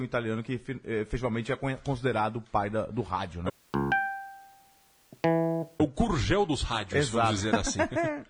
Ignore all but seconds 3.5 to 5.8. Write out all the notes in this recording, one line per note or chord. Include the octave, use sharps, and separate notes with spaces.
C#2
G5
E3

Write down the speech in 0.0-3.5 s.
um italiano que eh, efetivamente é con- considerado o pai da- do rádio, né?